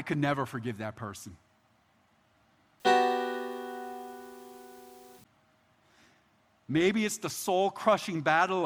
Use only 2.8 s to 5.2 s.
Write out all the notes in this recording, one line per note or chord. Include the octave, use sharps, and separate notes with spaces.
B3 F#4 G4 D5 A5 A#5